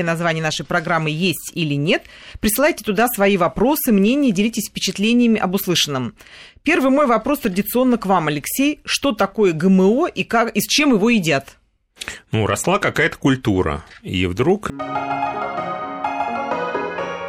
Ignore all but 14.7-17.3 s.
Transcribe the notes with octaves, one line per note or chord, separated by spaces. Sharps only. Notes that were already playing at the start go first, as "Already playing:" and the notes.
Already playing: C#3
D#5 F#5
C#2
F5 G#5
C#2 F5 G#5
G#5
D#5 F#5
G#3
C#5 F5
F3 D#5 F#5
F#2
F#2 F5 G#5
F5 G#5
A#3
C#5 F5
F3 B4 D#5
F2 G#4 B4
F2 A#4 C#5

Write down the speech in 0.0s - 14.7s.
название нашей программы «Есть есть или нет. Присылайте туда свои вопросы, мнения, делитесь впечатлениями об услышанном. Первый мой вопрос традиционно к вам, Алексей. Что такое ГМО и, как, и с чем его едят? Ну, росла какая-то культура, и вдруг